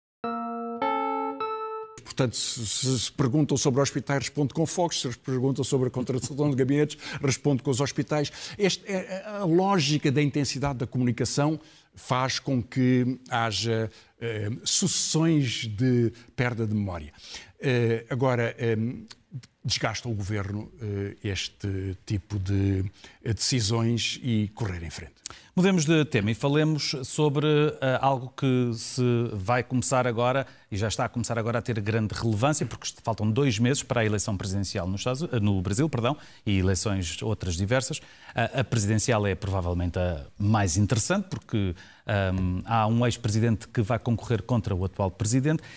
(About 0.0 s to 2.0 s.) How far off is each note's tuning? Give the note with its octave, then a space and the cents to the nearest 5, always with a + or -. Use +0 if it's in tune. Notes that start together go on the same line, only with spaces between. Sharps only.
A#3 +0 A#4 +5 E6 +0
C#4 -30 A4 +0
A4 +0 E6 -10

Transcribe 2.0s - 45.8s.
Portanto, se, se perguntam sobre hospitais, responde com fogos. Se perguntam sobre a contratação de gabinetes, responde com os hospitais. Este, é- a lógica da intensidade da comunicação faz com que haja eh, sucessões de perda de memória. Eh, agora, eh, desgasta o governo eh, este tipo de eh, decisões e correr em frente. Mudemos de tema e falemos sobre ah, algo que se vai começar agora e já está a começar agora a ter grande relevância, porque faltam dois meses para a eleição presidencial nos Estados, no Brasil perdão, e eleições outras diversas. A presidencial é provavelmente a mais interessante, porque ahm, há um ex-presidente que vai concorrer contra o atual presidente